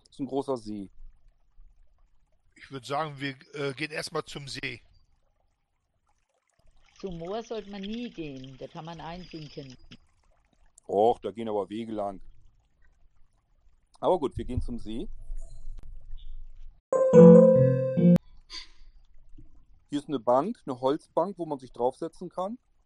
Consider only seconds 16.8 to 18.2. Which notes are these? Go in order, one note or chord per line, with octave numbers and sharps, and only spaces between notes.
C5
F3 A3 B4
C5
C3
F3 A#3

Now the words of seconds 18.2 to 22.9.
Hier ist eine Bank, eine Holzbank, wo man sich draufsetzen kann.